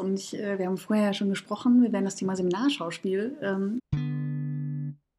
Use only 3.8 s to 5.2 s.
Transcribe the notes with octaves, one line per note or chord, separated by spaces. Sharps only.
D3 B3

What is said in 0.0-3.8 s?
Und ich, äh, wir haben vorher ja schon gesprochen, wir werden das Thema Seminarschauspiel ähm,